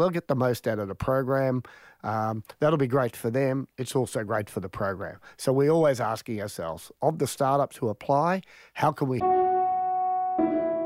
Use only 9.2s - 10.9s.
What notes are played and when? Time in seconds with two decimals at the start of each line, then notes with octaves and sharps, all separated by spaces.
9.21 F#4
10.38 E4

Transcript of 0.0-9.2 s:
They'll get the most out of the program. Um, that'll be great for them. It's also great for the program. So we're always asking ourselves of the startups who apply, how can we